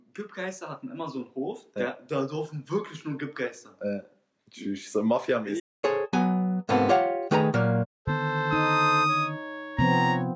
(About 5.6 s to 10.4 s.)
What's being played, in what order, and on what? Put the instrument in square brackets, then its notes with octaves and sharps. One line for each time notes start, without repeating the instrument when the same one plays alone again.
[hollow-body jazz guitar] G#4 A4 C5 C#5
F#3 B3 G#5
G#2 C3 A#3 B3 A4 C5
F4 G4 C#5 F5 F#5
D#3 A3 G#4 B4 G5 A#5
A#2 F#3 A#3
[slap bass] D3 D#3 B3 [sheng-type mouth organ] A4 C5
[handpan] D#4 [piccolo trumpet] D#6
[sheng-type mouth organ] C#5
[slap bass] C3 [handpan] F3 B3 C4 [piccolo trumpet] A#5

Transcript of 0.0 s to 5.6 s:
Gripgeister hatten immer so einen Hof, der, da durften wirklich nur Gripgeister. Äh, tschüss, so Mafia-mäßig.